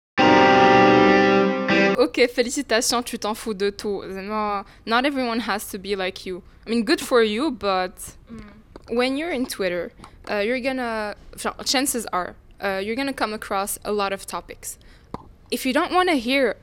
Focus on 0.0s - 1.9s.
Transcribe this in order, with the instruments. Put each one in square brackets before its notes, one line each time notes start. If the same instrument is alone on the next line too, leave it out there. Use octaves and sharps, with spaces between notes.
[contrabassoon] B1 [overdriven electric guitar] G3 A#4 [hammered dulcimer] C4
[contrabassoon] E2 [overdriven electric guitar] G3